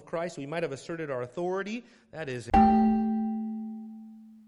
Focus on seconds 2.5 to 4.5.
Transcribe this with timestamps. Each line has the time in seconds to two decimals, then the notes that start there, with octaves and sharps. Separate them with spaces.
2.54 A3 G4